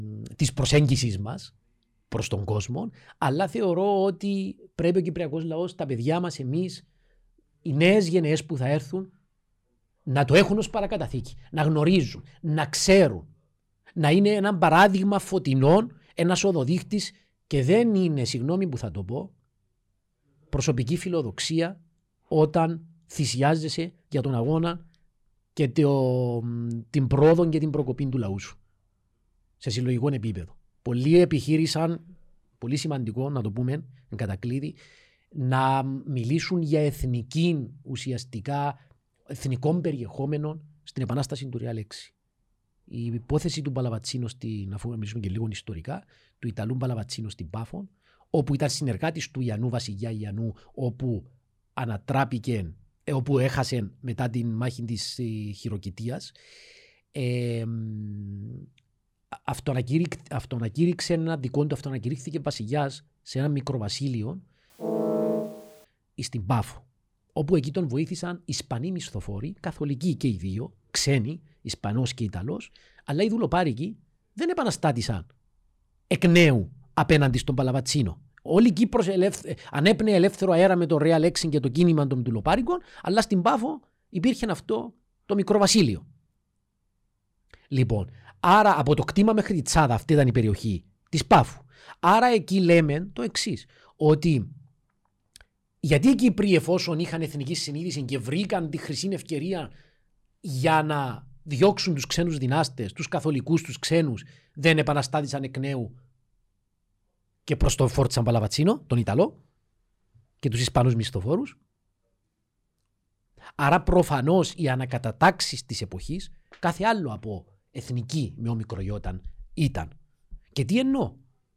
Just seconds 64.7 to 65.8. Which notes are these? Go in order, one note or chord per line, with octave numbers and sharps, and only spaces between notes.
D#3 E3 G#3 A3